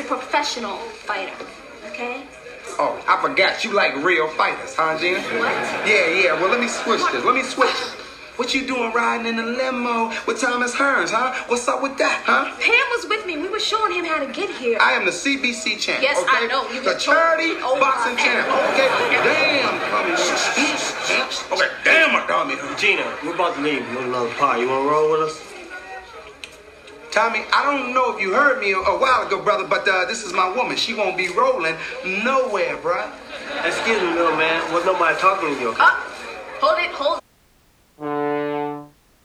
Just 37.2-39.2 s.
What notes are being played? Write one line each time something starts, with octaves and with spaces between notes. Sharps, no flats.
D3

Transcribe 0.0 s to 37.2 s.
a professional fighter, okay? Oh, I forgot you like real fighters, huh, Gina? What? Yeah, yeah. Well, let me switch this. Let me switch it. What you doing riding in a limo with Thomas Hearns, huh? What's up with that, huh? Pam was with me. We were showing him how to get here. I am the CBC champ. Yes, okay? I know. You the get charity oh, boxing my champ. Okay. Damn, Tommy. Hearns. Okay. Damn, my Tommy Hearns. Gina, we're about to leave. Go to another party. You wanna roll with us? Tommy, I don't know if you heard me a, a while ago, brother, but uh, this is my woman. She won't be rolling nowhere, bruh. Excuse me, little man. Was nobody talking to you? Okay? Uh, hold it, hold